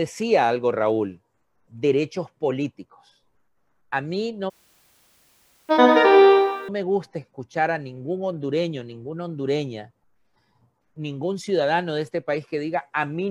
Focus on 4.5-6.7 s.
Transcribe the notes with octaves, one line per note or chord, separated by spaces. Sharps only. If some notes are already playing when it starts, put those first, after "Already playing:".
D#4
B3
D#4
A#4
G4